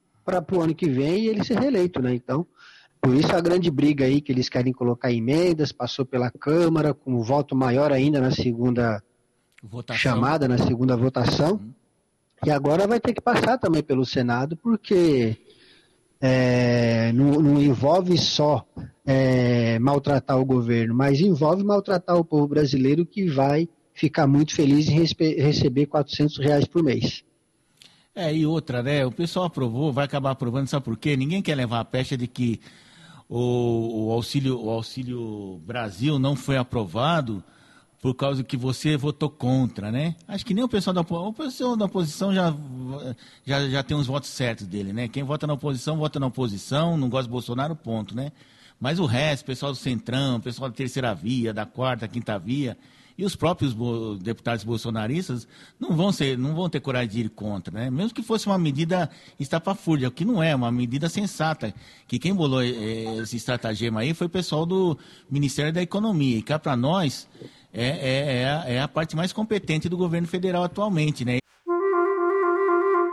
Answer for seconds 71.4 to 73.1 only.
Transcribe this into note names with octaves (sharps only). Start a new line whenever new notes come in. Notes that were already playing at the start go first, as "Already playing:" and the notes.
F4
G4
F4
G4
F4
G4
F4
G4
F4
G4
F4